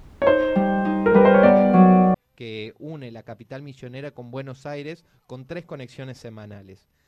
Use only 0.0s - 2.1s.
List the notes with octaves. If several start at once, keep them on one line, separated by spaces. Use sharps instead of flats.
C#5
D#4 C5
G3
D#4
A#4
G3 B4
C5
C#5
B3 D5
F#3